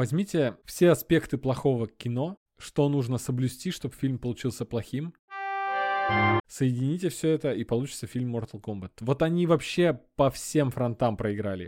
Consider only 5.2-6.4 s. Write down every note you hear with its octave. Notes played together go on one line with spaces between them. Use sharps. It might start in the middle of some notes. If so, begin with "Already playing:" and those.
G4
C5 D5
G#2 F4 C6